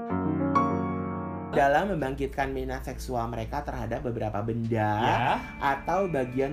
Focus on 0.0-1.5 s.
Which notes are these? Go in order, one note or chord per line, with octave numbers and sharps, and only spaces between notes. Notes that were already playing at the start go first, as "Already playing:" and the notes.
Already playing: A#3
F#2
D#3
C#4
A#3 C#6
F#2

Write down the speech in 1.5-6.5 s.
dalam membangkitkan minat seksual mereka terhadap beberapa benda Ya. atau bagian